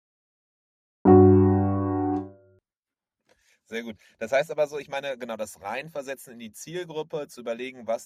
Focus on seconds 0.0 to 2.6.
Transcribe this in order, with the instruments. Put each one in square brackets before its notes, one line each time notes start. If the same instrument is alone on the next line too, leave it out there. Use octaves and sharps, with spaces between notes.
[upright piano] G2 F#4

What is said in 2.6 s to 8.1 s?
Sehr gut. Das heißt aber so, ich meine, genau, das Reinversetzen in die Zielgruppe, zu überlegen, was